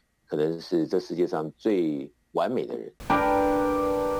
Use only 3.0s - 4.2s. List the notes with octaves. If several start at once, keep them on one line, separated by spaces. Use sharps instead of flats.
D4 G4 A#4 B4